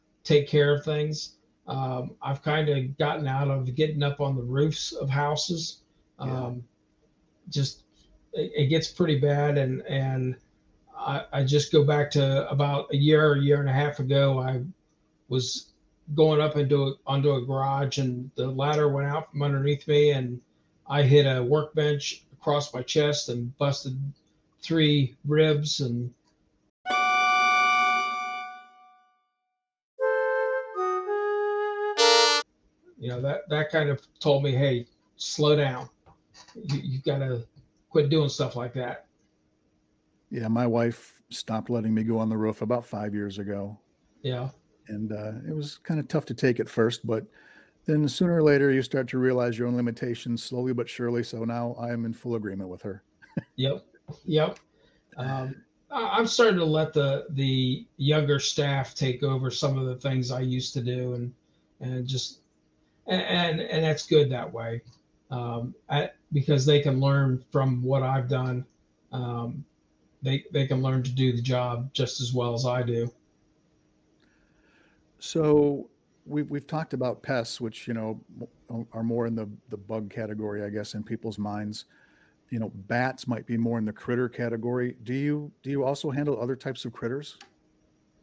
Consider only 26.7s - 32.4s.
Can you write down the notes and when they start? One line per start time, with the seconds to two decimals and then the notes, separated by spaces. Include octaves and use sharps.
26.87 F#5 D6
30.00 A4 C5
30.75 F#4 D#6
31.05 G#4
31.98 D4 A4 A#4 F5